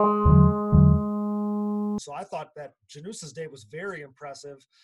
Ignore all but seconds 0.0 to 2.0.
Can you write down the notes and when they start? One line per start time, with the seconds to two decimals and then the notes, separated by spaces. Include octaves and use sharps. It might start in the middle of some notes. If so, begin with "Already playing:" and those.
Already playing: G#3
0.25 E2 D3 F#3
0.72 E2 D3 F#3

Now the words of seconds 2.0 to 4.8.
so i thought that janusa's day was very impressive